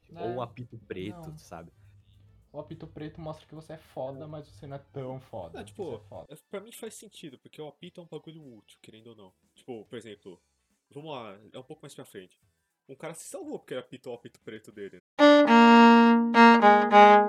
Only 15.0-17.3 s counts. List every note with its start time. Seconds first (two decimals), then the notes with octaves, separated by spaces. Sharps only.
15.19 D4
15.47 A#3
16.34 A#3
16.62 G#3
16.91 G#3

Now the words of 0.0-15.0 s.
É, Ou um apito preto, não. sabe? O apito preto mostra que você é foda, mas você não é tão foda. Ah, tipo, é foda. É, Pra mim faz sentido, porque o apito é um bagulho útil, querendo ou não. Tipo, por exemplo, vamos lá, é um pouco mais pra frente. Um cara se salvou porque ele apitou o apito preto dele.